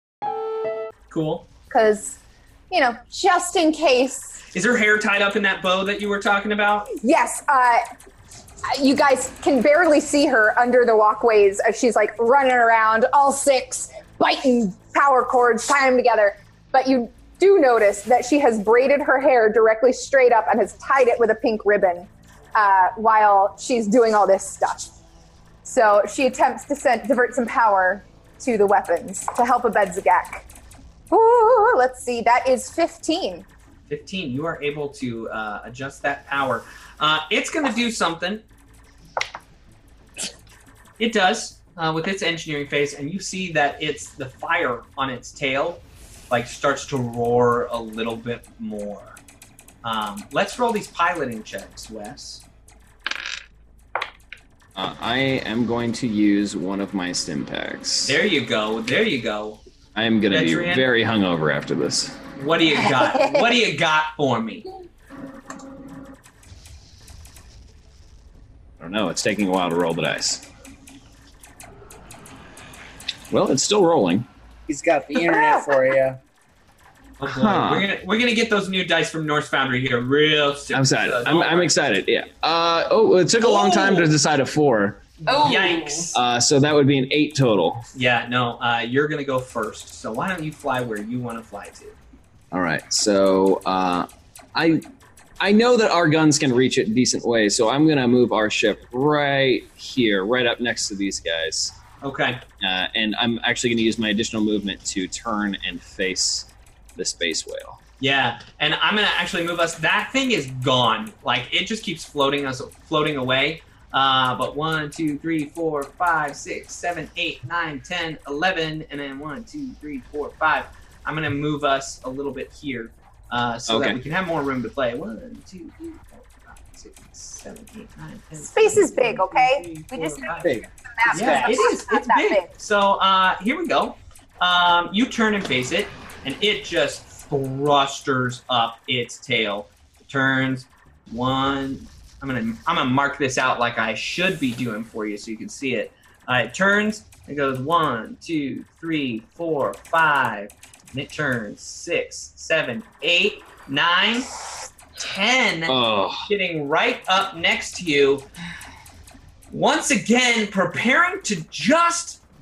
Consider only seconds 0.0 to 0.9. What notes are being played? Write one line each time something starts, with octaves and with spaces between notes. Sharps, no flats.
G#5
A4 G5
E5